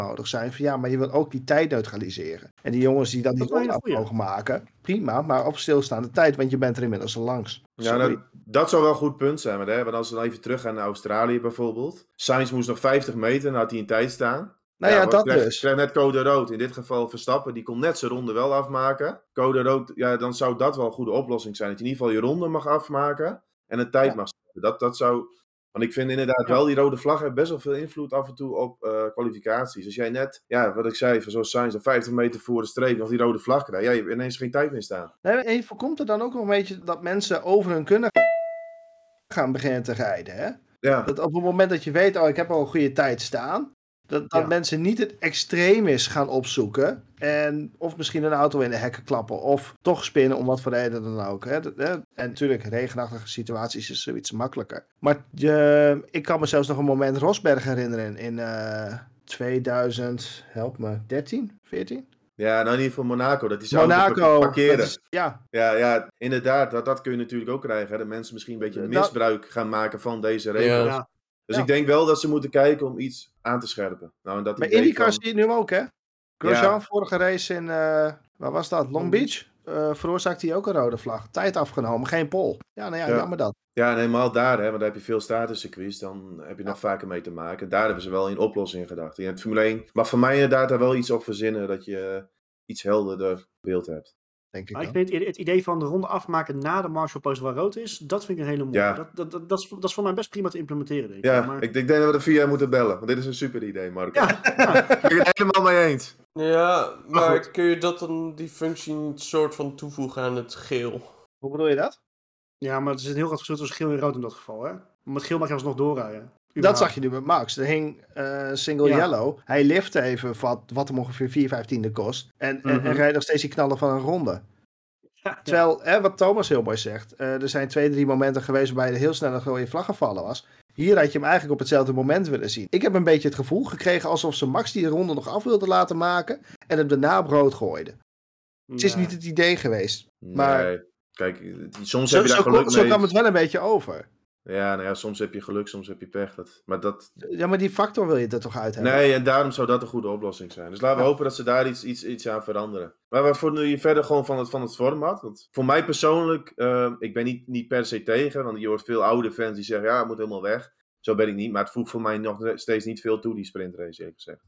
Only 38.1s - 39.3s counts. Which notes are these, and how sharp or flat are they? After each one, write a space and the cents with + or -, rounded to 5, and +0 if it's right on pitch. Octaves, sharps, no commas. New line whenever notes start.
E5 +15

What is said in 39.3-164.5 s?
gaan beginnen te rijden. Hè? Ja, Dat op het moment dat je weet, oh, ik heb al een goede tijd staan. Dat, dat Ja. mensen niet het extremis gaan opzoeken. En of misschien een auto in de hekken klappen. Of toch spinnen, om wat voor reden dan ook. Hè. En natuurlijk, regenachtige situaties is zoiets makkelijker. Maar je, ik kan me zelfs nog een moment Rosberg herinneren. In eh 2000, help me, 13, 14? ja nou in ieder geval Monaco, dat die zou Monaco. parkeren. is- ja, Ja, ja, inderdaad, dat, dat kun je natuurlijk ook krijgen. Hè? Dat mensen misschien een beetje misbruik gaan maken van deze regels. Ja. Dus Ja. ik denk wel dat ze moeten kijken om iets aan te scherpen. Nou, en dat idee IndyCar van- zie je nu ook, hè? Grosjean, vorige race in, eh, waar was dat? Long Beach. Eh veroorzaakte hij ook een rode vlag. Tijd afgenomen, geen pol. Ja, nou ja, Ja. jammer dat. Ja, en helemaal daar, hè, want daar heb je veel statuscircuits, dan heb je nog vaker mee te maken. Daar hebben ze wel in oplossingen gedacht. In het Formule 1 mag voor mij inderdaad daar wel iets op verzinnen, dat je eh, iets helderder beeld hebt. Denk ik Maar ik dan. vind het, het idee van de ronde afmaken na de Marshall Post waar rood is, dat vind ik een hele mooie. Ja. Dat, dat, dat, dat, is, dat is voor mij best prima te implementeren, denk ik. Ja, maar, ik, ik denk dat we de VIA moeten bellen, want dit is een super idee, Marco. ja, ja. Ik ben het helemaal mee eens. Ja, maar kun je dat dan, die functie, niet soort van toevoegen aan het geel? Hoe bedoel je dat? ja, maar er zit een heel groot verschil tussen geel en rood in dat geval. Hè? Met geel mag je alsnog doorrijden. Dat zag je nu met Max. Er hing eh, single Ja. yellow. Hij lifte even wat, wat hem ongeveer 4 vijftiende kost. En, en, Mhm. en rijdt nog steeds die knallen van een ronde. Ja, Terwijl, hè, wat Thomas heel mooi zegt. eh, er zijn twee, drie momenten geweest waarbij er heel snel een rode vlag gevallen was. Hier had je hem eigenlijk op hetzelfde moment willen zien. Ik heb een beetje het gevoel gekregen alsof ze Max die ronde nog af wilde laten maken. En hem daarna op rood gooiden. Het is niet het idee geweest. Maar- Nee, kijk, soms Zo, heb je daar zo, geluk zo mee. kwam het wel een beetje over. Ja, nou ja, soms heb je geluk, soms heb je pech. Dat, maar dat, Ja, maar die factor wil je er toch uit hebben? Nee, en daarom zou dat een goede oplossing zijn. Dus laten we Ja. hopen dat ze daar iets, iets, iets aan veranderen. Maar waarvoor nu je verder gewoon van het, van het format? Want voor mij persoonlijk, eh, ik ben niet, niet per se tegen. Want je hoort veel oude fans die zeggen, ja, het moet helemaal weg. Zo ben ik niet. Maar het voegt voor mij nog steeds niet veel toe, die sprintrace, eerlijk gezegd.